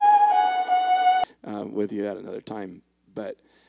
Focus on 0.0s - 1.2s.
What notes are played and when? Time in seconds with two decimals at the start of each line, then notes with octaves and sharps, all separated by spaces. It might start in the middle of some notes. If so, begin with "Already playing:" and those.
Already playing: G#5
0.31 F#5
0.70 F#5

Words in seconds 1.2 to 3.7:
um, with you at another time. But